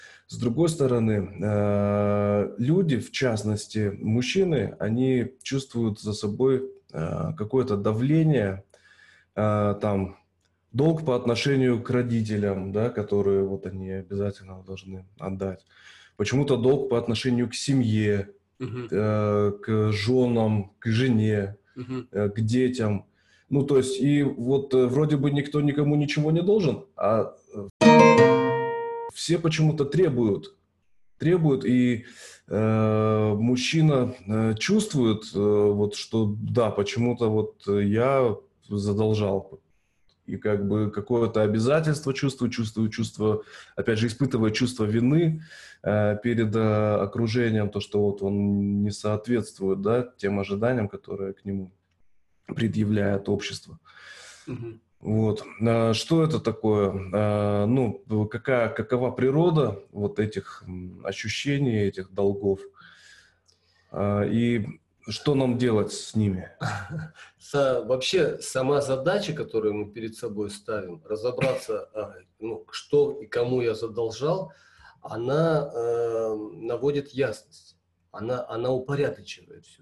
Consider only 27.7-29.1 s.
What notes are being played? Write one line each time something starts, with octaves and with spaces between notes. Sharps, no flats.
D#3 A#3 D#5
C5
C3 A#4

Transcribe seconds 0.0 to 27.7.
С другой стороны, люди, в частности мужчины, они чувствуют за собой какое-то давление, там, долг по отношению к родителям, да, которые вот они обязательно должны отдать. Почему-то долг по отношению к семье, uh-huh. э, к женам, к жене, uh-huh. э, к детям. Ну, то есть, и вот э, вроде бы никто никому ничего не должен, а э,